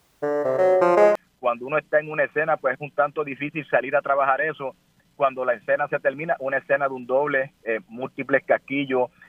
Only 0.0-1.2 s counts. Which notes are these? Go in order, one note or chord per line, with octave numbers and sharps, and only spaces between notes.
D3
C3
F#3
F3
G#3